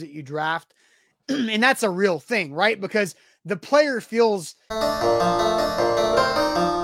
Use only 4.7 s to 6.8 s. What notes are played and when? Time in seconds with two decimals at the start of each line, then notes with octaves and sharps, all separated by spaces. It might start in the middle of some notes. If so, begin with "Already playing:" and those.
Already playing: A3
4.81 D4 D#5
5.01 A#2
5.20 F3
5.39 A3
5.58 D4 D#5
5.78 A#2 C5
5.97 A3 D5
6.13 A#4
6.17 C4 C5
6.36 D#4 D5
6.56 F3